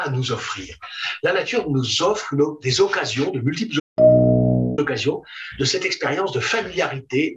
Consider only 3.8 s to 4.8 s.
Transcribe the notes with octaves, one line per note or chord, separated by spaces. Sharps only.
B1 D#5